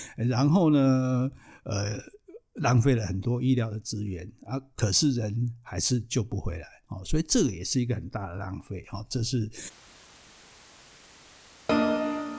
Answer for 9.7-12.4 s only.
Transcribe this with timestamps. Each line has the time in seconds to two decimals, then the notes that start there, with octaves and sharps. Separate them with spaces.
11.69 A#3 D4 D#5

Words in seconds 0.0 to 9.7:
然后呢，呃，浪费了很多医疗的资源啊，可是人还是救不回来。哦，所以这个也是一个很大的浪费哈，这是